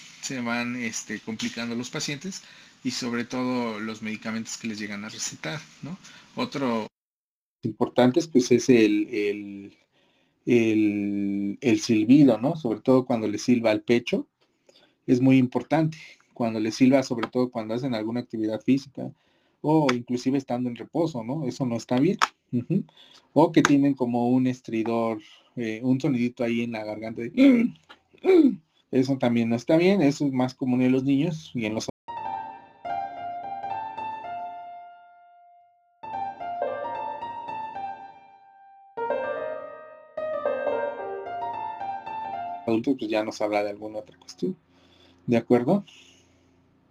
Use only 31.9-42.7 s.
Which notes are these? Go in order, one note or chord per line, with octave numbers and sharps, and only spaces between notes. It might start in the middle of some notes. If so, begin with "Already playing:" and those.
A#5
A5
G5
A5
F5
G5
F5
G5
G5
A5
A5
F5
A5
G5
F5
C5
D5
A#5
A5
A#5
A5
G5
A#4
C5
D5
D#5
D#5
D5
C5
C5
A#4
G4
F5
A#5
A5
G5
A5
G5
F5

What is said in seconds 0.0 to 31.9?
se van este, complicando los pacientes y sobre todo los medicamentos que les llegan a recetar, ¿no? Otro importante pues es el, el, el, silbido, ¿no? Sobre todo cuando le silba al pecho, es muy importante. Cuando le silba, sobre todo cuando hacen alguna actividad física o inclusive estando en reposo, ¿no? Eso no está bien. O que tienen como un estridor, eh, un sonidito ahí en la garganta. eso también no está bien, eso es más común en los niños y en los